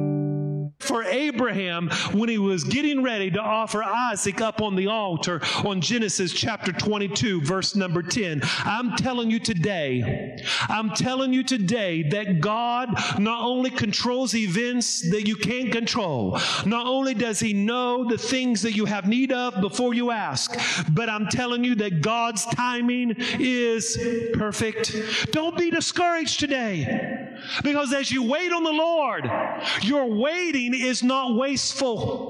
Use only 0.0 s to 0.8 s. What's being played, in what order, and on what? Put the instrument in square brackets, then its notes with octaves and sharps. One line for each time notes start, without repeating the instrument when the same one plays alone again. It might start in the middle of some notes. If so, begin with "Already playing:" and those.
Already playing: [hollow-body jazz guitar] D3 G3 D4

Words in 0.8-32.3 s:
for Abraham when he was getting ready to offer Isaac up on the altar on Genesis chapter 22 verse number 10. I'm telling you today, I'm telling you today that God not only controls events that you can't control. Not only does He know the things that you have need of before you ask, but I'm telling you that God's timing is perfect. Don't be discouraged today. Because as you wait on the Lord, your waiting is not wasteful.